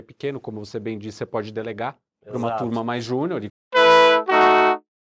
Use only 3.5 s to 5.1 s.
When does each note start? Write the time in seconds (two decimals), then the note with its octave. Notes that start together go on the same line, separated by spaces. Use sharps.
3.74 A3 E4 B4
4.28 A3 D#4 F#4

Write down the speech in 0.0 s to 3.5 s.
pequeno, como você bem disse, você pode delegar para uma turma mais júnior e é